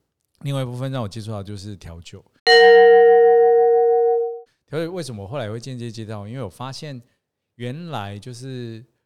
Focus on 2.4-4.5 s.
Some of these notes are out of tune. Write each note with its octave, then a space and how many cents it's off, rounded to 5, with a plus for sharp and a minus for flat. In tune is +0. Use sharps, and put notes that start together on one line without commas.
A#4 +0 F#5 +0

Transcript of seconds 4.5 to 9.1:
调酒为什么我后来会间接接到？因为我发现原来就是